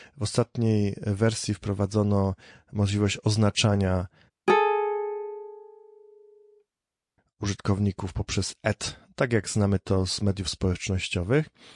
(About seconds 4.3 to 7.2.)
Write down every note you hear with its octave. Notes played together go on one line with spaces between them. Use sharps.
G#4 A4